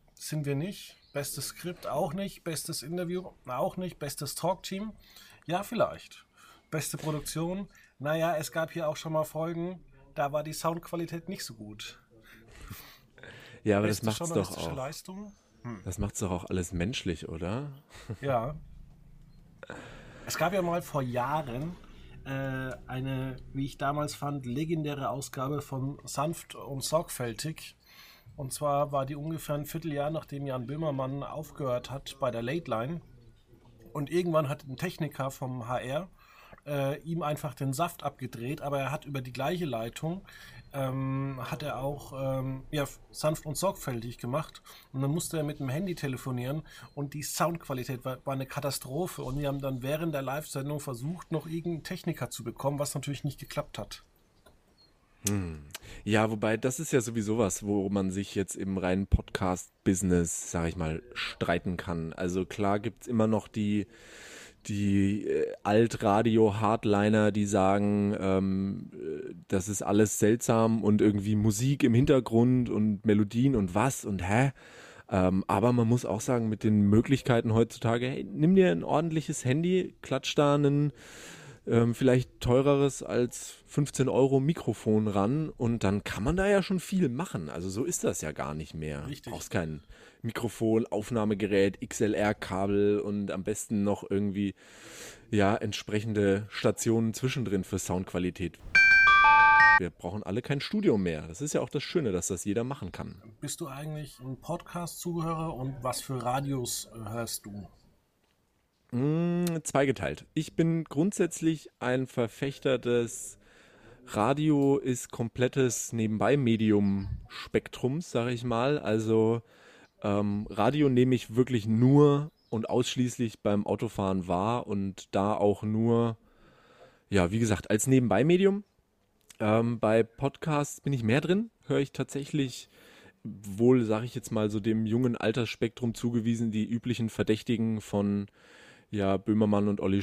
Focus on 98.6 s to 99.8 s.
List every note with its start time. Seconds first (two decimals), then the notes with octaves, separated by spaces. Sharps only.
98.75 G6 D7
98.91 G6
99.07 D6
99.24 A5
99.39 G6
99.56 G6 A#6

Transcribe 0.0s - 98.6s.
sind wir nicht. Bestes Skript auch nicht. Bestes Interview auch nicht. Bestes Talkteam? Ja, vielleicht. Beste Produktion? Naja, es gab hier auch schon mal Folgen, da war die Soundqualität nicht so gut. Ja, aber Beste das macht's doch auch. Leistung? Hm. Das macht's doch auch alles menschlich, oder? Ja. Es gab ja mal vor Jahren äh, eine, wie ich damals fand, legendäre Ausgabe von Sanft und Sorgfältig. Und zwar war die ungefähr ein Vierteljahr, nachdem Jan Böhmermann aufgehört hat bei der Late Line. Und irgendwann hat ein Techniker vom HR äh, ihm einfach den Saft abgedreht, aber er hat über die gleiche Leitung, ähm, hat er auch ähm, ja, sanft und sorgfältig gemacht und dann musste er mit dem Handy telefonieren und die Soundqualität war, war eine Katastrophe und wir haben dann während der Live-Sendung versucht, noch irgendeinen Techniker zu bekommen, was natürlich nicht geklappt hat. Hm. Ja, wobei das ist ja sowieso was, wo man sich jetzt im reinen Podcast-Business, sag ich mal, streiten kann. Also klar gibt's immer noch die die äh, Altradio-Hardliner, die sagen, ähm, äh, das ist alles seltsam und irgendwie Musik im Hintergrund und Melodien und was und hä? Ähm, aber man muss auch sagen, mit den Möglichkeiten heutzutage, hey, nimm dir ein ordentliches Handy, klatsch da einen ähm, vielleicht teureres als 15 Euro Mikrofon ran und dann kann man da ja schon viel machen. Also so ist das ja gar nicht mehr. Richtig. Brauchst kein Mikrofon, Aufnahmegerät, XLR-Kabel und am besten noch irgendwie ja entsprechende Stationen zwischendrin für Soundqualität.